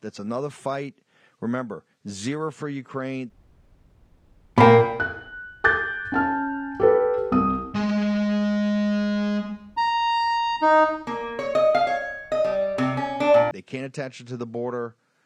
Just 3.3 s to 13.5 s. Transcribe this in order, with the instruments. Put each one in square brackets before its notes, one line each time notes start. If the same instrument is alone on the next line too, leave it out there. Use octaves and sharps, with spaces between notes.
[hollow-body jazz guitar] A#2 A#3 [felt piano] G5 B5
[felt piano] F#6
D6 F#6 G6 A6
C#4 A5 F6
G4 A4 B4
C2 D#6
[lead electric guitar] G#3 C6
[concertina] A#5
D#4
[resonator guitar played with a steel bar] A#3
C#5
D#5
F5
C#5
D#5
G3
C3
C#4
D4
A#2